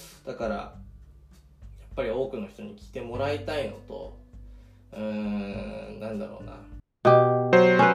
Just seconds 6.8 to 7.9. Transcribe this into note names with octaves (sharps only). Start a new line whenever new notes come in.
B2 G4
F#3 C5
C#4 B4